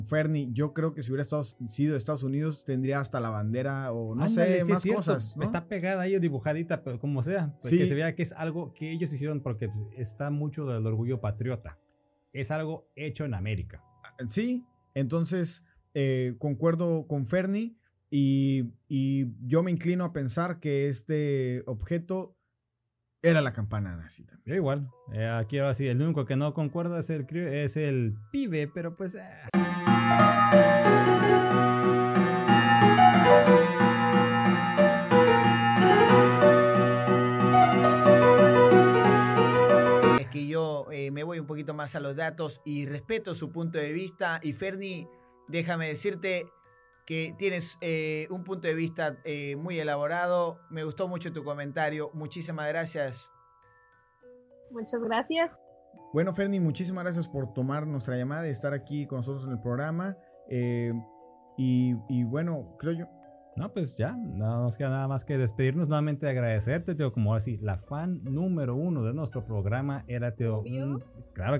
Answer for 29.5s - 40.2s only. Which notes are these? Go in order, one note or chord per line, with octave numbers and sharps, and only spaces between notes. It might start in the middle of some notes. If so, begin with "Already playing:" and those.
F3
A#2
F5
A#2 D#5
F3 D5
B2 G#4
F#4
B2
G#4
F#4
B2
B2
F3
A#2
A#2 G#4
F#5
F3 F5
B4
D5
F3 B4
A#2
A#2
F3
F3 D5
A#2 B4
A#4
A#2
F3 F#4
G#4
A#4
B2 B4
B2 D5
B2
B2
B2
F#5
F5
B2
D#5
B2 D5
B4
B2 D5
B4
B2 F#4
A#4
B2 G#4
B2 A#4
B4
B2 D5
B4
B2 A#4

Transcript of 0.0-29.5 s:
Fernie. Yo creo que si hubiera estado, sido Estados Unidos, tendría hasta la bandera o no Ándale, sé, sí más cosas. ¿no? Está pegada ahí o dibujadita, pero como sea. Pues Sí. Que se vea que es algo que ellos hicieron porque pues, está mucho del orgullo patriota. Es algo hecho en América. Sí, entonces eh, concuerdo con Fernie y, y yo me inclino a pensar que este objeto era la campana nazi también. Yo igual. Eh, aquí ahora sí, el único que no concuerda es el, cri- es el pibe, pero pues... ah.